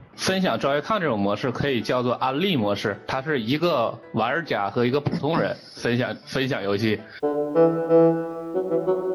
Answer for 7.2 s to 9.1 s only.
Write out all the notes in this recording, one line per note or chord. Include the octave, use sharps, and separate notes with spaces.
D3
E3
E3
F#3
E3
F#3